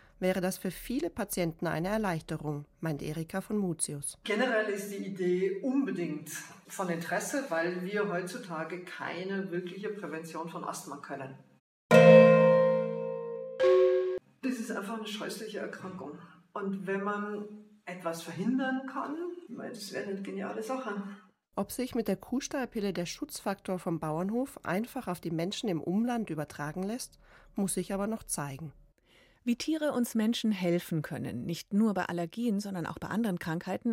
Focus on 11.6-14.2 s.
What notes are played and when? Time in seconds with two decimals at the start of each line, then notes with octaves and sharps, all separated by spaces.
11.91 E3 A3 A#4 C5 D#5
13.60 F#4 C5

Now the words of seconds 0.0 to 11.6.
wäre das für viele Patienten eine Erleichterung, meint Erika von Mutius. Generell ist die Idee unbedingt von Interesse, weil wir heutzutage keine wirkliche Prävention von Asthma können.